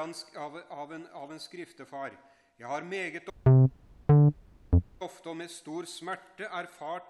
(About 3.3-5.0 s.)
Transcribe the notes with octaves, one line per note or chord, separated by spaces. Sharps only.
C3
D3
F2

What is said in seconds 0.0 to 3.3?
av en, skriftefar. Jeg har meget